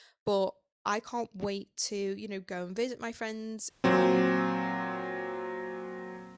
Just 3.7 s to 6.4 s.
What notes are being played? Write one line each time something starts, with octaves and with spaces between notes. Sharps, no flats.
A#2 F#3 C4